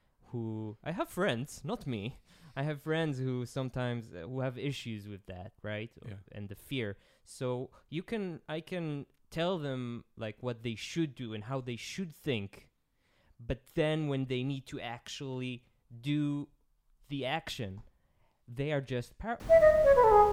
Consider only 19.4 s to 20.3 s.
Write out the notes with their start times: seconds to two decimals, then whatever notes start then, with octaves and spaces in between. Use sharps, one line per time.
19.49 E5
19.61 D#5
19.84 C#5
19.96 B4
20.04 A4
20.11 G#4